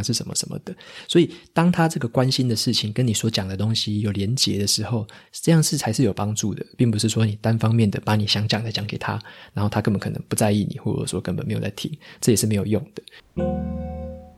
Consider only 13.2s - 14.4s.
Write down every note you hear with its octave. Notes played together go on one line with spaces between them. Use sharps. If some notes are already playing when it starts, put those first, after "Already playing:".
D#2 F3 G3 A#3 C5 F#5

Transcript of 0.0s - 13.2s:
是什么什么的。”所以，当他这个关心的事情跟你所讲的东西有连结的时候，这样是才是有帮助的，并不是说你单方面的把你想讲的讲给他，然后他根本可能不在意你，或者说根本没有在听，这也是没有用的。